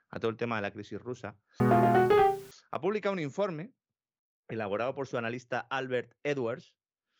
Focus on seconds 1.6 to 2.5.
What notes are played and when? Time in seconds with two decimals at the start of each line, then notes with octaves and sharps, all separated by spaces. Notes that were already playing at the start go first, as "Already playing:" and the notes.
Already playing: B2 G#3 B3
1.71 F4
1.83 F4
1.95 F#4
2.10 G#4
2.17 G4